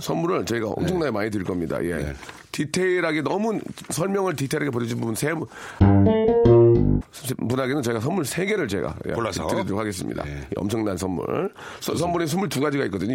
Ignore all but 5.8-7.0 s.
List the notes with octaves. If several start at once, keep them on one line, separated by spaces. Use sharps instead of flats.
G2
A3
A#3
A#2
G1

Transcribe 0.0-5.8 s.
선물을 저희가 엄청나게 많이 드릴 겁니다. 예. 네. 디테일하게 너무 설명을 디테일하게 보내주신 분세